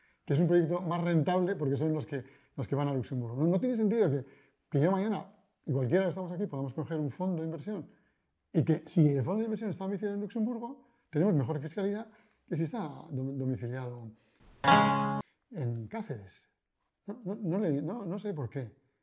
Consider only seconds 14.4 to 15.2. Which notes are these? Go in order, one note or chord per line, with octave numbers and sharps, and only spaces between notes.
C#3 G#3 C#4